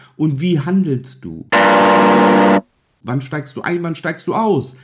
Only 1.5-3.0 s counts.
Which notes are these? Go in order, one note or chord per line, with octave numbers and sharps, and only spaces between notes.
G2 A#2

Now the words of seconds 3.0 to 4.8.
Wann steigst du ein, wann steigst du aus?